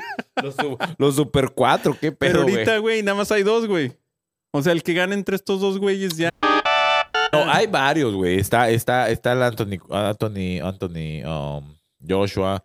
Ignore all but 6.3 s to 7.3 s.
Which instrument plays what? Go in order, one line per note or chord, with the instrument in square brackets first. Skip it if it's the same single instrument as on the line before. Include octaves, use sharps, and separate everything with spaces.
[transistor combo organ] D4 D#4 G4 G#4
D5 E5 F#5 A5
A4 F#5 F6